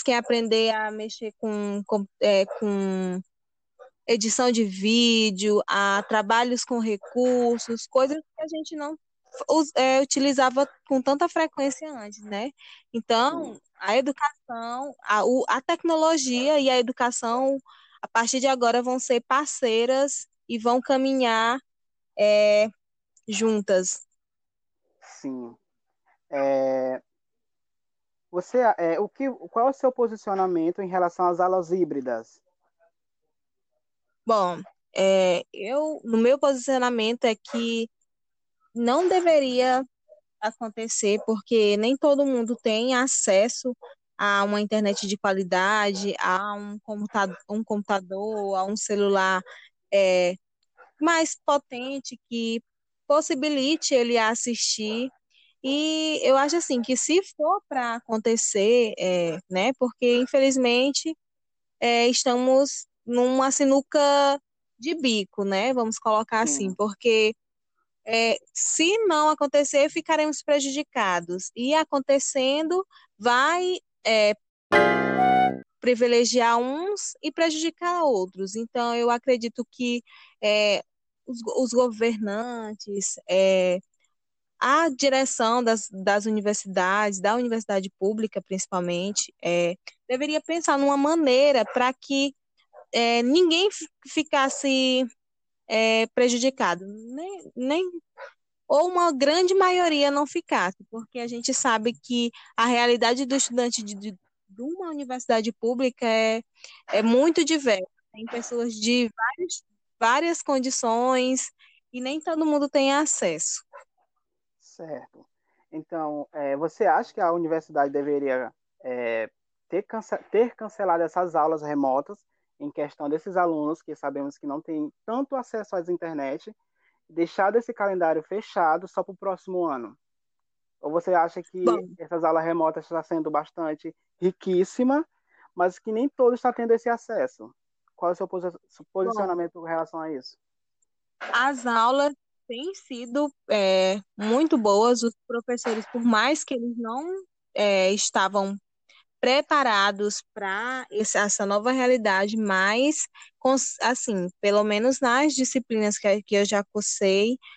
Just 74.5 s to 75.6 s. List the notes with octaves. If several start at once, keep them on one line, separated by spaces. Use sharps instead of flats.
C2 F4 G#4 D5 G6 B6
F#5